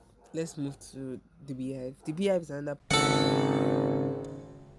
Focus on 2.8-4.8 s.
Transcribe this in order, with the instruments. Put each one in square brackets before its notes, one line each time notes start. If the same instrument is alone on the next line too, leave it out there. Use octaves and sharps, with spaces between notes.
[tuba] G#1 [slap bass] C#3 [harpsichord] A4 F#5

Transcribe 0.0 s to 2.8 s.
Let's move to the Beehive. The Beehive is another